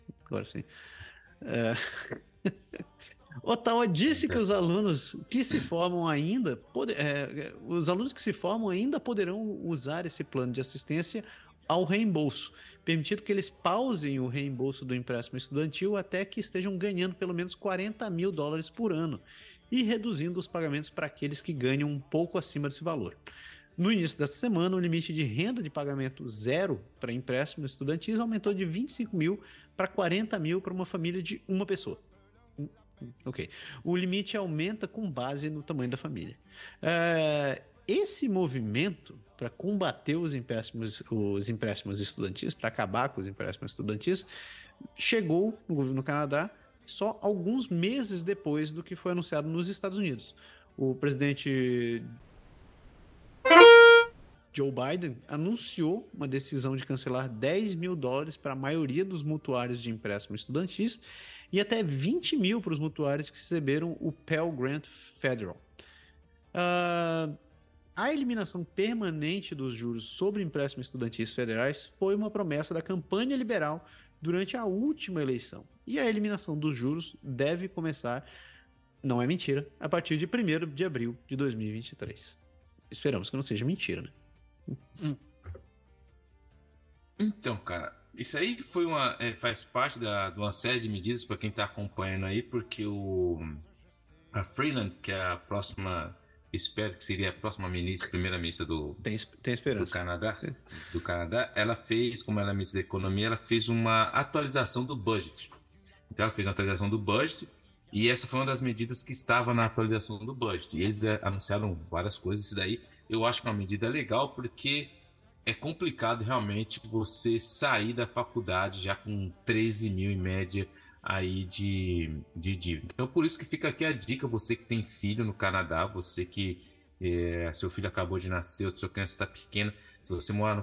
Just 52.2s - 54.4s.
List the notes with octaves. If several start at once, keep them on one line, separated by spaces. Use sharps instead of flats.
C5
E4
F4
A#4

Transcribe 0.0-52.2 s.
Agora sim. É... Ottawa disse que os alunos que se formam ainda, pode, é, os alunos que se formam ainda poderão usar esse plano de assistência ao reembolso, permitindo que eles pausem o reembolso do empréstimo estudantil até que estejam ganhando pelo menos 40 mil dólares por ano e reduzindo os pagamentos para aqueles que ganham um pouco acima desse valor. No início dessa semana, o limite de renda de pagamento zero para empréstimos estudantis aumentou de 25 mil para 40 mil para uma família de uma pessoa. Ok. O limite aumenta com base no tamanho da família. É, esse movimento para combater os empréstimos, os empréstimos estudantis, para acabar com os empréstimos estudantis, chegou no do Canadá só alguns meses depois do que foi anunciado nos Estados Unidos. O presidente